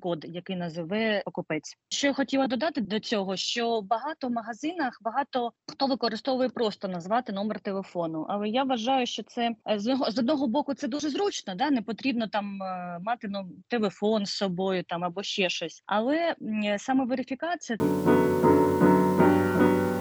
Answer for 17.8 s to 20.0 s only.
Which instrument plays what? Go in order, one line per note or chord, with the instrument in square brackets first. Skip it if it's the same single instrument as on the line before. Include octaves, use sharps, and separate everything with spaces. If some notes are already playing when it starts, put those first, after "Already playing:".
Already playing: [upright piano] F#2 D3 F#3 B3
F#2 D3 F#3 B3
F#2 D3 F#3 B3
F#2 D3 F#3 B3
G2 F#3 B3
G2 F#3 B3